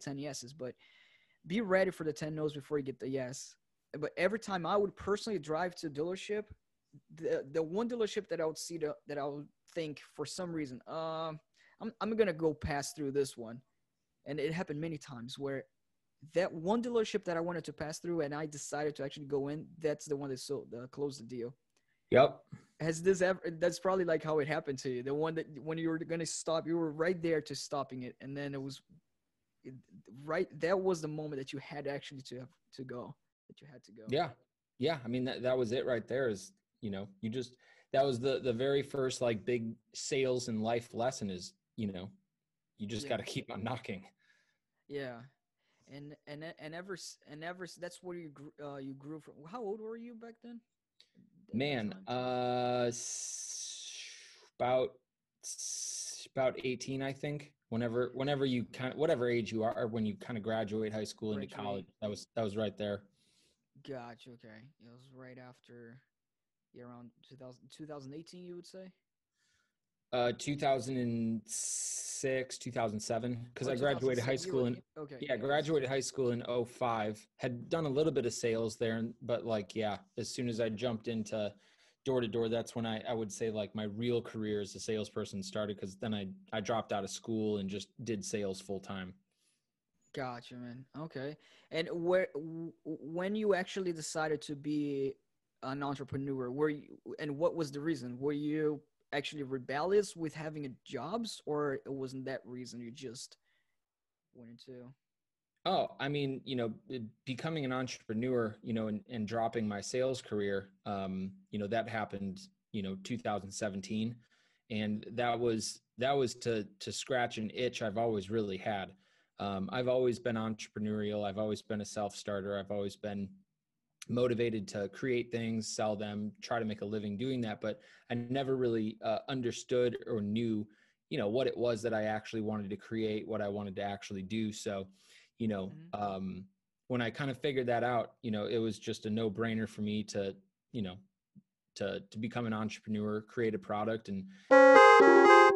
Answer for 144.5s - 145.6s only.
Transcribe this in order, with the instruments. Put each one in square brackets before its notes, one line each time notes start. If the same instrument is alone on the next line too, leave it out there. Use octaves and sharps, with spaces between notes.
[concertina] C#4 [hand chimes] C5
[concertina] G#4 C5 [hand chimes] A#4
[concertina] C#4 [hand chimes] G4
[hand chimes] F4
G4
[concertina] G#4
C5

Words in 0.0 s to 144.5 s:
10 yeses but be ready for the 10 no's before you get the yes. But every time I would personally drive to a dealership the the one dealership that I would see the, that I would think for some reason, uh, I'm I'm gonna go pass through this one, and it happened many times where that one dealership that I wanted to pass through and I decided to actually go in, that's the one that sold uh, closed the deal. Yep. Has this ever? That's probably like how it happened to you. The one that when you were gonna stop, you were right there to stopping it, and then it was it, right. That was the moment that you had actually to have to go. That you had to go. Yeah, yeah. I mean that that was it right there. Is you know you just that was the the very first like big sales and life lesson is you know you just yeah. got to keep on knocking yeah and and and ever and ever that's where you grew uh you grew from how old were you back then? Man uh about about 18 i think. Whenever whenever you kind of whatever age you are when you kind of graduate high school into college that was that was right there. Gotcha okay. It was right after yeah, around 2000, 2018, you would say? Uh, 2006, 2007, because oh, I graduated high school in, okay. Yeah, graduated high school in 05. Had done a little bit of sales there, but like, yeah, as soon as I jumped into door to door, that's when I, I would say like my real career as a salesperson started because then I, I dropped out of school and just did sales full time. Gotcha, man. Okay. And where, when you actually decided to be an entrepreneur? Were you, and what was the reason? Were you actually rebellious with having a jobs, or it wasn't that reason? You just wanted to. Oh, I mean, you know, becoming an entrepreneur, you know, and, and dropping my sales career, um, you know, that happened, you know, 2017, and that was that was to to scratch an itch I've always really had. Um, I've always been entrepreneurial. I've always been a self starter. I've always been motivated to create things, sell them, try to make a living doing that. But I never really uh, understood or knew, you know, what it was that I actually wanted to create, what I wanted to actually do. So, you know, mm-hmm. um, when I kind of figured that out, you know, it was just a no brainer for me to, you know, to to become an entrepreneur, create a product, and